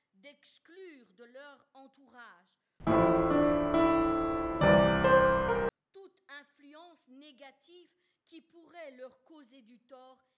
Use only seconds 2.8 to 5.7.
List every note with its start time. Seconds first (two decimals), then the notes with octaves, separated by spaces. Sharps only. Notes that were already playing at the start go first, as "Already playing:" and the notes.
2.87 A1 A2 F3 E4
3.30 D4
3.74 E4
4.61 C2 C3 E3 D5
5.04 C5
5.48 A#4